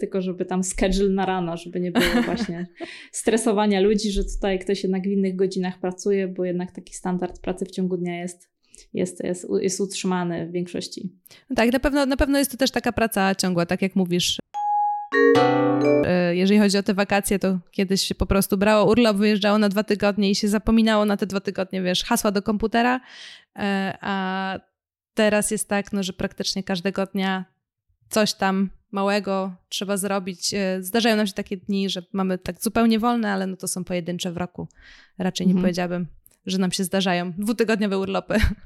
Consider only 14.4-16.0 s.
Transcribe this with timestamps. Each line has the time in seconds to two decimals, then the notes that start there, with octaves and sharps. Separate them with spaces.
14.54 G#5
15.12 C#4 G#4 A#4
15.35 C3 D4 F#4 B4 F#5
15.81 A4 D5